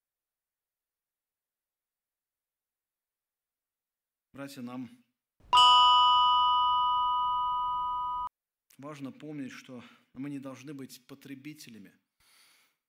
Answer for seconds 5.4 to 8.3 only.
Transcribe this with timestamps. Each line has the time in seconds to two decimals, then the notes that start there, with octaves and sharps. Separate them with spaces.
5.53 B5 D#6 F#7